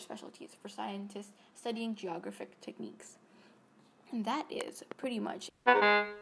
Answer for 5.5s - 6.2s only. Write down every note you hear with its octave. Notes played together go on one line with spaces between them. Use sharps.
B3
G#2
G#3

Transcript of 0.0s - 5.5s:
specialties for scientists studying geographic techniques. And that is pretty much